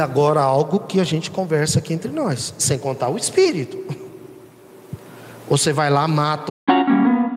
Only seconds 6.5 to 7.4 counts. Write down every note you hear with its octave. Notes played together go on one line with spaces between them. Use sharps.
C#4 F4 F#4 F#5 A#5
G3 A#3 C#4
A#3 B3